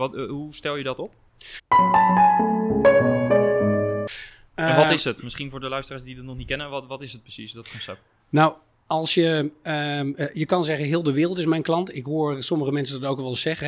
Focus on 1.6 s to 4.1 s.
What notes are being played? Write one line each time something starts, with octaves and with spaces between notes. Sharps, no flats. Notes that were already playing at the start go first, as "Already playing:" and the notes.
B5
F#3
A5
F#3
G#5
A3
C#2
C#5
B2
G#3 D5
G#2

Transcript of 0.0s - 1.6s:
Wat, hoe stel je dat op?